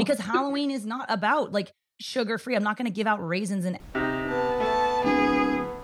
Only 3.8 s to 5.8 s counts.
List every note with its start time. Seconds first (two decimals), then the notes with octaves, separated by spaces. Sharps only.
3.95 C3 D#4
4.28 B3 A5
4.60 A3 A5
5.04 D1 G#4